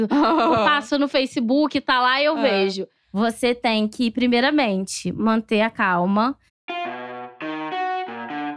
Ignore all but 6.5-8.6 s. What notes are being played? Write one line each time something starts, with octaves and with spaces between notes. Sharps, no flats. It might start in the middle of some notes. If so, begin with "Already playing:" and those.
F4
B2
D#3
F#4
A#2
D3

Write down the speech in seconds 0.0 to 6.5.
Eu passo no Facebook, tá lá e eu É. vejo. Você tem que, primeiramente, manter a calma.